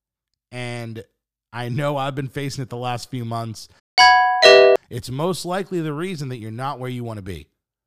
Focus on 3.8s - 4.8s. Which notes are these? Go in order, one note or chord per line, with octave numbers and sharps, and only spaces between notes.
F#5 B5 G#6
G4 B4 D#5 E5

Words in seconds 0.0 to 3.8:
And I know I've been facing it the last few months.